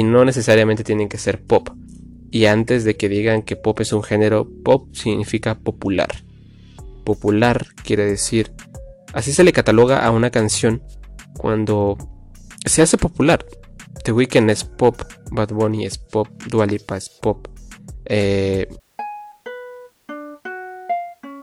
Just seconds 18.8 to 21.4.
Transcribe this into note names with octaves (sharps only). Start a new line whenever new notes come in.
G#5
B4
D4
F#4
F5
C#4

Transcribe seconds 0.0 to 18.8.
no necesariamente tienen que ser pop. Y antes de que digan que pop es un género, pop significa popular popular quiere decir. Así se le cataloga a una canción cuando se hace popular. The Weeknd es pop, Bad Bunny es pop, Dua Lipa es pop. Eh,